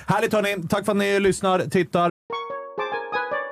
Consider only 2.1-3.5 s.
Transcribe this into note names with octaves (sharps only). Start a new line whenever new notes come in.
A#4 C#6
C#5
G#4 C5 A5 D6
A#4 G#5
B4 G#5 D#6
C#5 D5